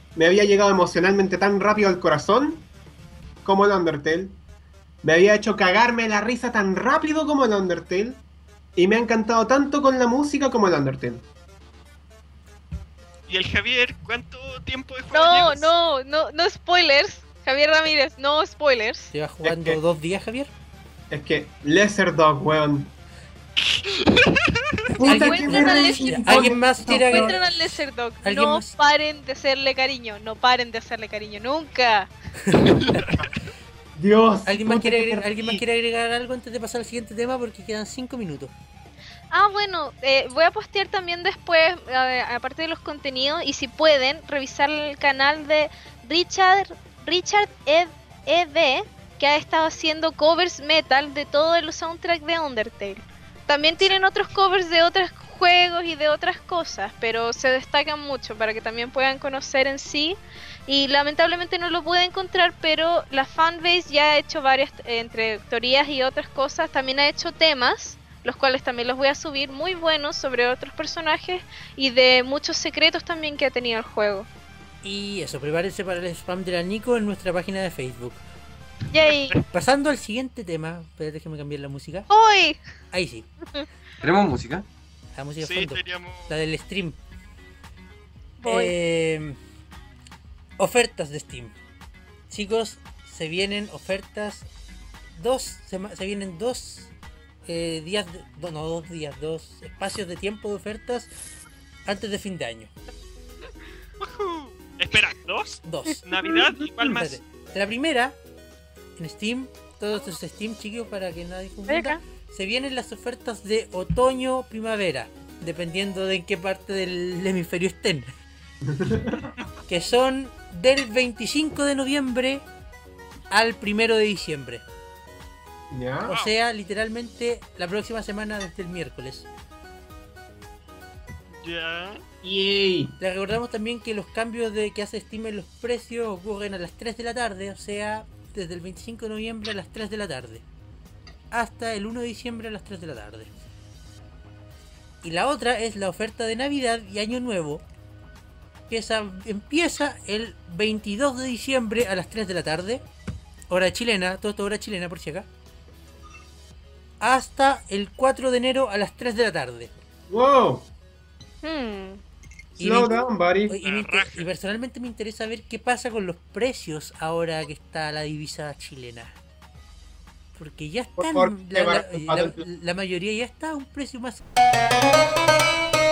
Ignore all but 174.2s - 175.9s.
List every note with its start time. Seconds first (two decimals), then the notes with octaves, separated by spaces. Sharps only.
174.37 B3
174.53 A#3
174.71 B3
174.82 C#4
174.93 D#4
175.16 E4
175.28 D#4
175.39 E4
175.73 D#4